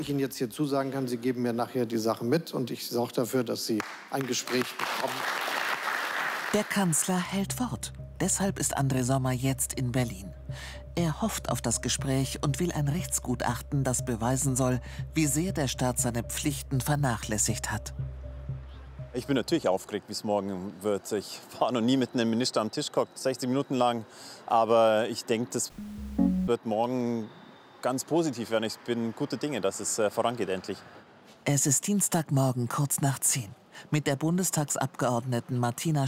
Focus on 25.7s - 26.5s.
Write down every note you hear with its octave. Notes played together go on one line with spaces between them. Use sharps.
G#3
C2
F#3 A#3 C#4